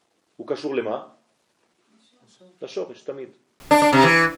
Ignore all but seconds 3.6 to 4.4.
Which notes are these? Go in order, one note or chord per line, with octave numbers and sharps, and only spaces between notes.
D4
D4
C3
E3